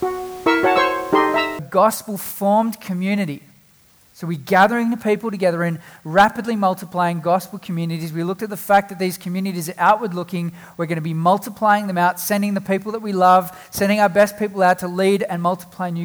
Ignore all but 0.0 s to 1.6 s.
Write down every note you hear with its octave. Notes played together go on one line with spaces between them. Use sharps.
F#4
E4 A#4 E5 C#6 E6
F#4 C#5 F#5 A5
C5 C#5 C#6 E6
D#4 G4 A4 D#5 C6
E5 A#5 E6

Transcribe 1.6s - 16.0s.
gospel formed community. So we're gathering the people together in rapidly multiplying gospel communities. We looked at the fact that these communities are outward looking. We're going to be multiplying them out, sending the people that we love, sending our best people out to lead and multiply new